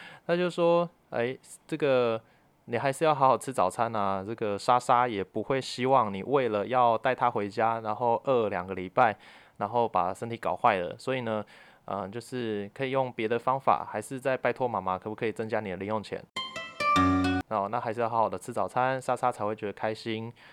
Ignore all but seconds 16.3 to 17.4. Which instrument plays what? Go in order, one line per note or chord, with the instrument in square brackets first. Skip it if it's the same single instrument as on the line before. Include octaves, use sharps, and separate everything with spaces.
[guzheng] C6
E5
D5
F#2
F#4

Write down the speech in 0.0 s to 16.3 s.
他就说，哎，这个你还是要好好吃早餐啊。这个莎莎也不会希望你为了要带她回家，然后饿两个礼拜。然后把身体搞坏了，所以呢，嗯，就是可以用别的方法，还是在拜托妈妈，可不可以增加你的零用钱？